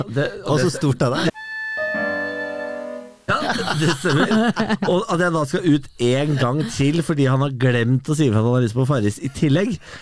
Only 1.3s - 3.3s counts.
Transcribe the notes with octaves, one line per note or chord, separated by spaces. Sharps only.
A5
D#5
G2 G#3 B3 D5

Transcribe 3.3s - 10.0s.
Ja, det stemmer. Og at jeg da skal ut en gang til fordi han har glemt å si ifra at han har lyst på Farris i tillegg,